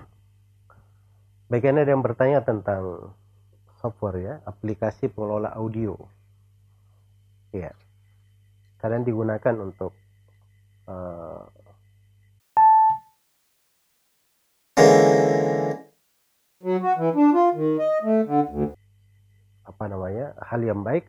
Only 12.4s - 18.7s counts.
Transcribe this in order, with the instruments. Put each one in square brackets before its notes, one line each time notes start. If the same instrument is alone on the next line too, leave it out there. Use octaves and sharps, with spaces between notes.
[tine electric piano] A5
[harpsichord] D3 E3 G#3 A#3 C#4
[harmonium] F#3
F#4
E3
D4
F4
D#3
D#5
A3
D3
D2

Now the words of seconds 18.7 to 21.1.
apa namanya hal yang baik